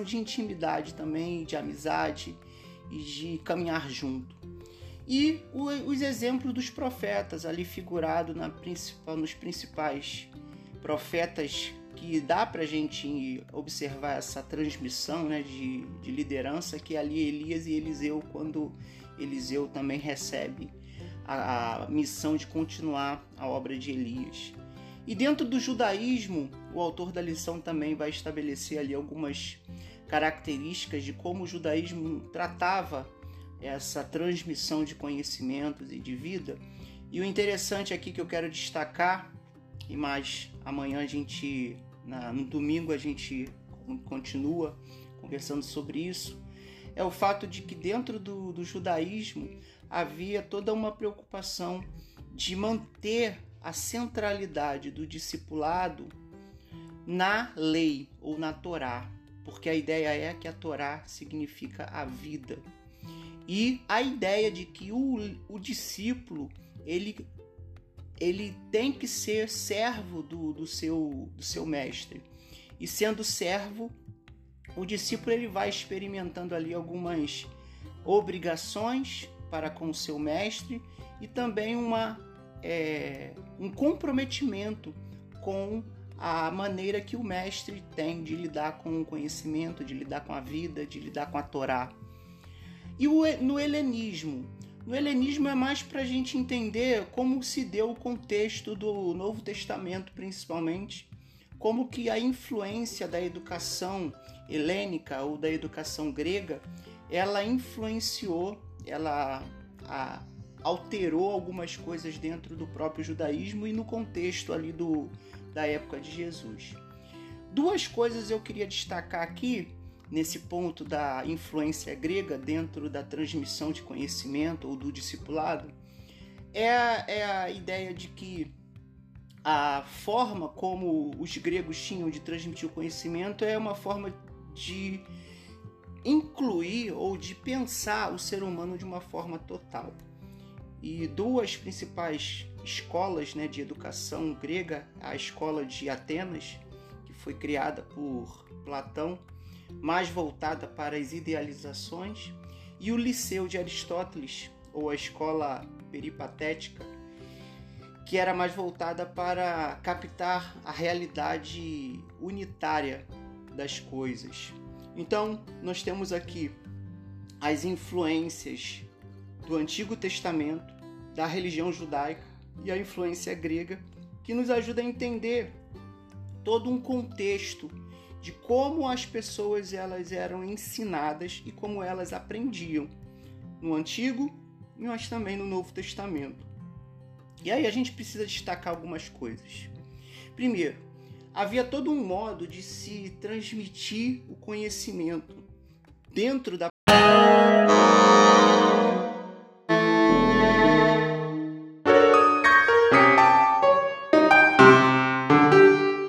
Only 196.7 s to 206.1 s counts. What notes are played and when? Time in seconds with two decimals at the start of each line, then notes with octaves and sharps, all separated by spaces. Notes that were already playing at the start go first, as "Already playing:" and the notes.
196.88 G#3 B3 G#4 D#5
197.06 A#3 E5
197.68 G#2 F#3 A#3 B4
199.70 E3 A3
200.09 E1
200.64 D#3
201.85 D4 F#4 A4 A#4 C#5
202.14 D#6
202.44 C#6 G6 G#6 A#6 C#7
202.68 A#4
202.91 C3 C#4 G4 D#6 B6 C#7
203.17 G5 A5 D6
203.63 C#5
204.13 D#4
204.31 G5
204.59 C3
205.30 D3
205.52 G4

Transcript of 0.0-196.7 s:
de intimidade também, de amizade e de caminhar junto e os exemplos dos profetas ali figurado na principal, nos principais profetas que dá para a gente observar essa transmissão né, de, de liderança que é ali Elias e Eliseu quando Eliseu também recebe a, a missão de continuar a obra de Elias. E dentro do judaísmo, o autor da lição também vai estabelecer ali algumas características de como o judaísmo tratava essa transmissão de conhecimentos e de vida. E o interessante aqui que eu quero destacar, e mais amanhã a gente, na, no domingo a gente continua conversando sobre isso, é o fato de que dentro do, do judaísmo havia toda uma preocupação de manter a centralidade do discipulado na lei ou na Torá, porque a ideia é que a Torá significa a vida. E a ideia de que o, o discípulo ele, ele tem que ser servo do, do, seu, do seu mestre. E sendo servo, o discípulo ele vai experimentando ali algumas obrigações para com o seu mestre e também uma, é, um comprometimento com a maneira que o mestre tem de lidar com o conhecimento, de lidar com a vida, de lidar com a Torá. E o, no helenismo? No helenismo é mais para a gente entender como se deu o contexto do Novo Testamento, principalmente, como que a influência da educação helênica ou da educação grega, ela influenciou, ela a, alterou algumas coisas dentro do próprio judaísmo e no contexto ali do, da época de Jesus. Duas coisas eu queria destacar aqui nesse ponto da influência grega dentro da transmissão de conhecimento ou do discipulado é a, é a ideia de que a forma como os gregos tinham de transmitir o conhecimento é uma forma de incluir ou de pensar o ser humano de uma forma total. E duas principais escolas né, de educação grega, a escola de Atenas, que foi criada por Platão, mais voltada para as idealizações, e o Liceu de Aristóteles, ou a escola peripatética, que era mais voltada para captar a realidade unitária das coisas. Então, nós temos aqui as influências do Antigo Testamento, da religião judaica e a influência grega, que nos ajuda a entender todo um contexto de como as pessoas elas eram ensinadas e como elas aprendiam no Antigo, mas também no Novo Testamento. E aí a gente precisa destacar algumas coisas. Primeiro, havia todo um modo de se transmitir o conhecimento dentro da